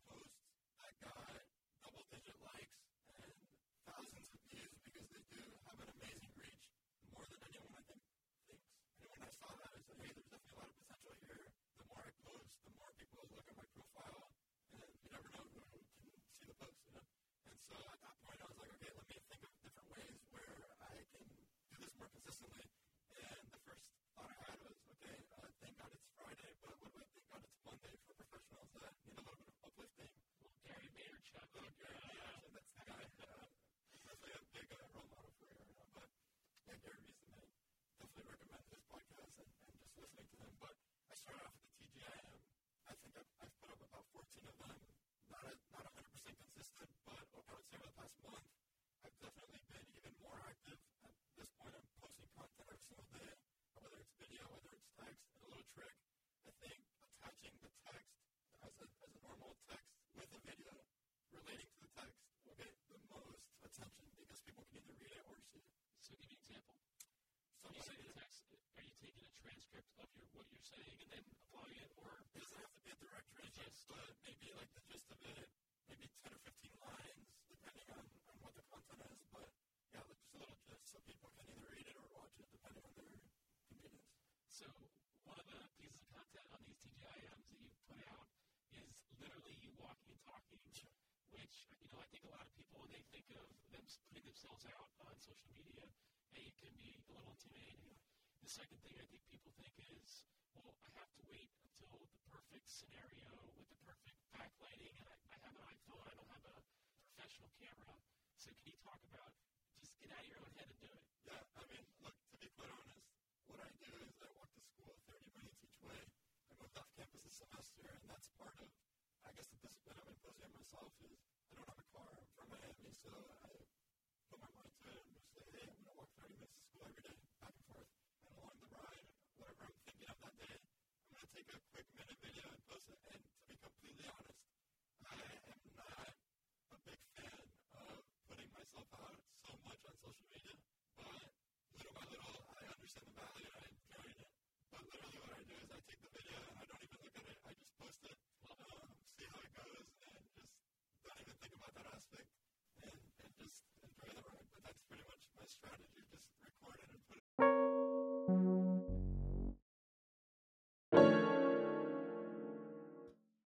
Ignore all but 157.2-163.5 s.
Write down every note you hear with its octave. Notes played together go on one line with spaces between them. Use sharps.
C4 A#4 C#5
F#3
F#1
D#3 F3 A3 C#4 D4 C#5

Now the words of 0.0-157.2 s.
posts that got double digit likes and thousands of views because they do have an amazing reach, more than anyone I think thinks. And when I saw that, I said, hey, there's definitely a lot of potential here. The more I post, the more people look at my profile, and you never know who can see the post, you know? And so at that point, I was like, okay, let me think of different ways where I can do this more consistently. And the first thought I had was, okay, uh, thank God it's Friday, but what do I thank God it's Monday for professionals that need a little bit of uplifting? Well, Gary Vaynerchuk. Oh, Gary Vaynerchuk, that's the guy. Uh, definitely a big uh, role model for you right now. But yeah, Gary Vee's the man. Definitely recommend his podcast and, and just listening to him. But I started off with the TGIM. I think I've, I've put up about 14 of them. Not a, not 100% consistent, but I would say over the past month, I've definitely been even more active. At this point, I'm posting content every single day, whether it's video, whether it's text. And a little trick, I think attaching the text as a, as a normal text with a video relating to the text will get the most attention because people can either read it or see it. So give me an example. So when you say the text, are you taking a transcript of your what you're saying and then applying it, or it doesn't have to be a direct transcript, but maybe like the gist of it, maybe 10 or 15 lines, depending on, on what the content is. But yeah, just a little gist so people can either read it or watch it, depending on their convenience. So one of the pieces of content on these TGIMs that you put out is literally you walking and talking. Sure which, you know, I think a lot of people, when they think of them putting themselves out on social media, hey, it can be a little intimidating. The second thing I think people think is, well, I have to wait until the perfect scenario with the perfect backlighting, and I, I have an iPhone, I don't have a professional camera. So can you talk about just get out of your own head and do it? Yeah, I mean, look, to be quite honest, what I do is I walk to school 30 minutes each way. I moved off campus this semester, and that's part of I guess the discipline I'm imposing on myself is I don't have a car. I'm from Miami, so I put my mind to it and just say, hey, I'm going to walk 30 minutes to school every day, back and forth. And along the ride, whatever I'm thinking of that day, I'm going to take a quick minute video and post it. And to be completely honest, I am not a big fan of putting myself out so much on social media, but little by little, I understand the value and I enjoy it. But literally what I do is I take the video and I don't even look at it, I just post it um, see how it goes, and just don't even think about that aspect, and, and just enjoy the ride. But that's pretty strategy: just record it and put